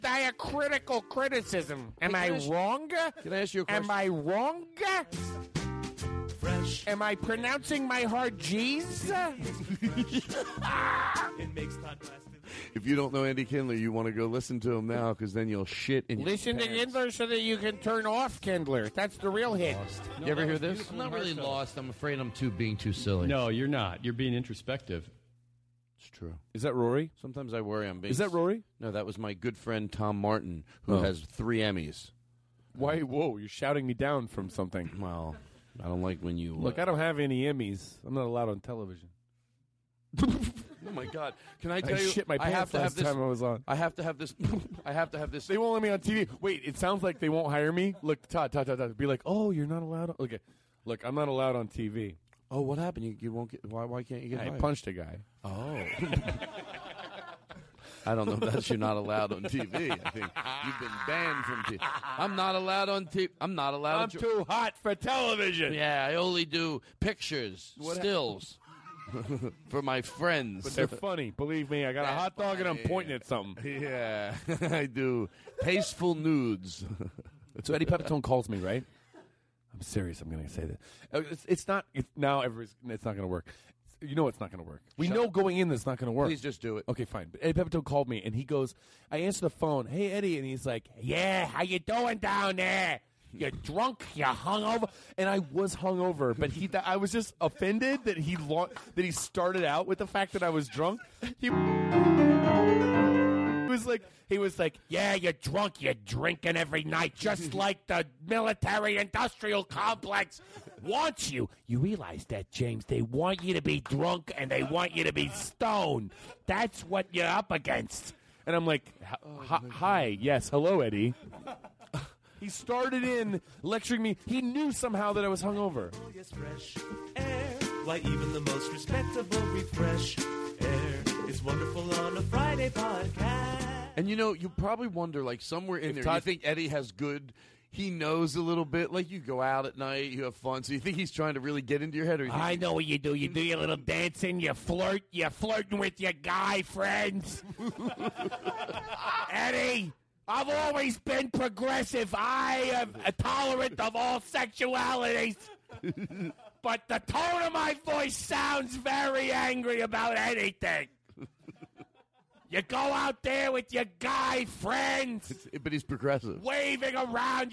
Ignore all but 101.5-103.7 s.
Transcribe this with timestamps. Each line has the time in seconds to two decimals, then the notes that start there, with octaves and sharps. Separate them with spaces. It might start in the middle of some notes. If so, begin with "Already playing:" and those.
Already playing: F#2 D#3
101.66 A4
101.91 F#2 D#3 F4
102.04 E4
102.17 D4
102.30 D#4
102.42 G2 D3 D#4
102.55 G#4
102.68 A4
102.81 B4
102.94 G2 D3 C5
103.04 B4
103.14 C5
103.46 D3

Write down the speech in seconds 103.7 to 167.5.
was like, he was like, Yeah, you're drunk. You're drinking every night, just like the military-industrial complex wants you. You realize that, James? They want you to be drunk and they want you to be stoned. That's what you're up against. And I'm like, oh "Hi- hi, hi, yes, hello, Eddie. He started in lecturing me. He knew somehow that I was hungover. Yes, fresh air. Why, even the most respectable breathe fresh air. It's wonderful on a Friday podcast. And you know, you probably wonder, like somewhere in If there, Todd- you think Eddie has good. He knows a little bit. Like you go out at night, you have fun. So you think he's trying to really get into your head, or you I know what you do. You do your little dancing. You flirt. You're flirting with your guy friends. Eddie, I've always been progressive. I am tolerant of all sexualities. but the tone of my voice sounds very angry about anything. You go out there with your guy friends, but he's progressive. waving around